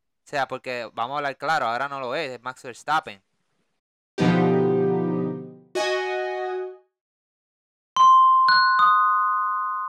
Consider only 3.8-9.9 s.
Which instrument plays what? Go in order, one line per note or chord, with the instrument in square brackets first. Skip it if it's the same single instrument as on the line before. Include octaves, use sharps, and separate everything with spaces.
[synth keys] B2 D3 F3 B3 D#4 G4
F#4 D#5 G#5
[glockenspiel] C6
F#6
D#6